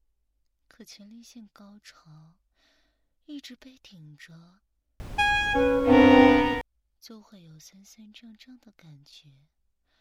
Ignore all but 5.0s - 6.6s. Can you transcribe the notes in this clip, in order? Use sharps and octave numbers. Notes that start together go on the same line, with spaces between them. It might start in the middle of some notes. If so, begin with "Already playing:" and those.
G#5
C#4 B4
G2 B3 C4 A#4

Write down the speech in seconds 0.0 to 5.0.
可前列腺高潮一直被顶着，